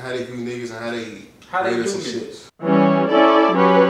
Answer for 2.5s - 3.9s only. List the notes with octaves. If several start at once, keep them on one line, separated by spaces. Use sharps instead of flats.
E3 G3 C#4
C#4 E4 A4 D5
F#3 C#4 G4 B4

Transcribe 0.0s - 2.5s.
how they view niggas and how they How they do us and shit.